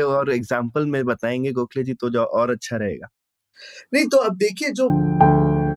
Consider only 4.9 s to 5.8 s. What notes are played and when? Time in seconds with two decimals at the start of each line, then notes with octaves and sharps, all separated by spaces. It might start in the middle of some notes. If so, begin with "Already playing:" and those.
Already playing: D2 D3 F3 G5
5.21 D2 G5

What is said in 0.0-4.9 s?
और एग्ज़ाम्पल में बताएँगे गोखले जी तो जो और अच्छा रहेगा। नहीं तो अब देखिए, जो